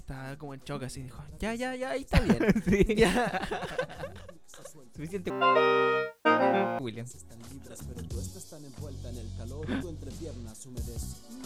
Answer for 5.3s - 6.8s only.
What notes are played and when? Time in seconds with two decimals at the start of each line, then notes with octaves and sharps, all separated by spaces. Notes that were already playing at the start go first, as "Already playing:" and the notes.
Already playing: C3 G3
5.42 C5 F5
5.56 A#4 D#5
6.25 A#2 F3 A#3 D#4
6.39 G3 C4
6.54 G3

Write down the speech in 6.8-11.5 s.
William. Están libres, pero tú estás tan envuelta en el calor, tu entrepiernas humedece.